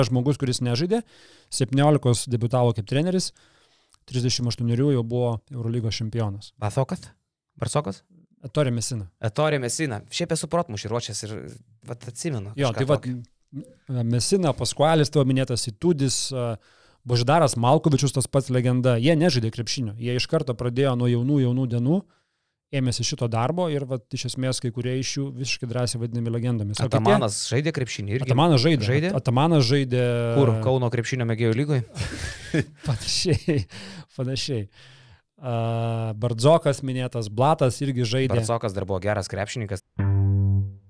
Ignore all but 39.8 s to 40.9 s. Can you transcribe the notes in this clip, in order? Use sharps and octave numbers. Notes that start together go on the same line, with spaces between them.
G2 G3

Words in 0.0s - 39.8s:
žmogus, kuris nežaidė, 17 debutavo kaip treneris, 38 jau buvo Eurolygos čempionas. Basokas? Barsokas? Etorė Mesina. Etorė Mesina. Šiaip esu protmušį ruošęs ir vat, atsimenu. Jo, tai vat, Mesina, Paskualis, tavo minėtas Itudis, Boždaras Malkovičius, tas pats legenda, jie nežaidė krepšinio, jie iš karto pradėjo nuo jaunų, jaunų dienų ėmėsi šito darbo ir va, iš esmės kai kurie iš jų visiškai drąsiai vadinami legendomis. O Atamanas žaidė krepšinį irgi. Atamanas žaidė. Žaidė? Atamanas žaidė. Kur? Kauno krepšinio mėgėjų lygoje? Panašiai. panašiai. Uh, Bardzokas minėtas, Blatas irgi žaidė. Barsokas dar buvo geras krepšininkas,